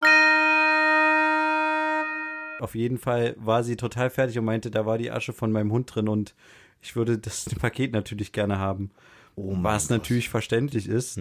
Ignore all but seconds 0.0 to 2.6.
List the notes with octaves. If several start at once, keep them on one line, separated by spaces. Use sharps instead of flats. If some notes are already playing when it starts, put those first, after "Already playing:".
D#4 F6 A#6 D#7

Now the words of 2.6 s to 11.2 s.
Auf jeden Fall war sie total fertig und meinte, da war die Asche von meinem Hund drin und ich würde das Paket natürlich gerne haben. Oh Was Gott. natürlich verständlich ist.